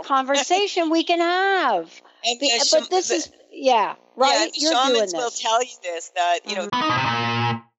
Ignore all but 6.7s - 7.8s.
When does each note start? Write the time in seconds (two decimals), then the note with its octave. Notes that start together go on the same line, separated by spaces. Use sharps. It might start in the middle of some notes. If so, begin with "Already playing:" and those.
6.73 B3
6.81 D#4
6.89 B2
6.97 C3
7.05 A#2